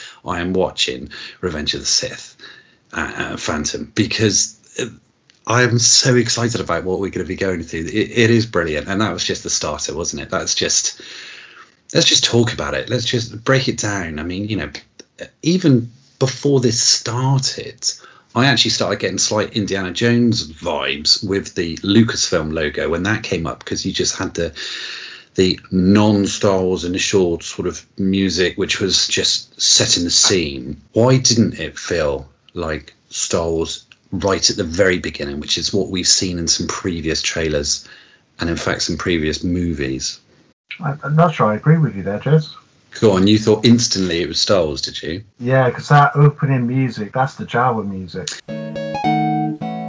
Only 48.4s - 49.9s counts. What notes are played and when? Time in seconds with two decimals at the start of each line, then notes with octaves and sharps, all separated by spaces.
48.48 D#3 A3 D#4 C#5
48.76 C#5
48.95 G#5
49.04 D#3 A3 D#4 F#5
49.61 E3 A3 C#4 F#5